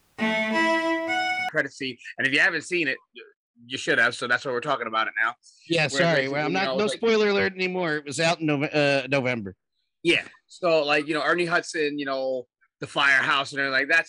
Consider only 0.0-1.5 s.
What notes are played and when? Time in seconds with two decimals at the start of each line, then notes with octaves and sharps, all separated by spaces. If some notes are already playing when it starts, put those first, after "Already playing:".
0.17 A3
0.52 E4
1.07 F#5